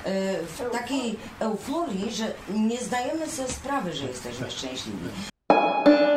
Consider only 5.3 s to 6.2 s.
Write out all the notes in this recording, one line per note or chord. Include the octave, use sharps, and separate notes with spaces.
G#5
D4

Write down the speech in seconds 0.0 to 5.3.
w takiej euforii, że nie zdajemy sobie sprawy, że jesteśmy szczęśliwi.